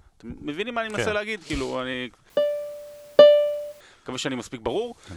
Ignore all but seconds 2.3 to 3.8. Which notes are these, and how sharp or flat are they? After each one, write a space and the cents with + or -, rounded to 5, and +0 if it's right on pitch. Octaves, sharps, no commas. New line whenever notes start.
D5 +0
D5 +5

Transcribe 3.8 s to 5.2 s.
מקווה שאני מספיק ברור.